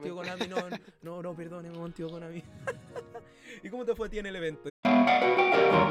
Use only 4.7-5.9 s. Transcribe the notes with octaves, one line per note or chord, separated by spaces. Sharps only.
G#3 B3 C#5 E5 F5
D5 D#5 F5 F#5
F#4 B4
F#4 G5
F#4 G4 A#4 D5 D#5 F5
E2 G2 D#3 A#4 C#5 C6